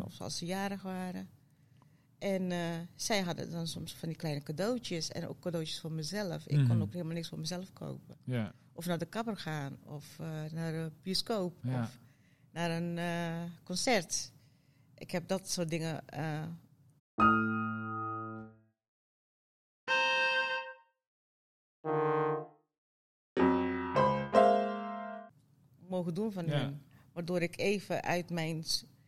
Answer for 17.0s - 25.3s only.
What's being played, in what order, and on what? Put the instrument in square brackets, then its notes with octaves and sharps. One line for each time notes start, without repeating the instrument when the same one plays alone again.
[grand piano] A2 D#6 F6
[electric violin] C5 A#5
[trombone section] D3 D#3 F4
[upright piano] F2 F#3
C#2 C5 B5
G#3 A#3 C5 E5 F5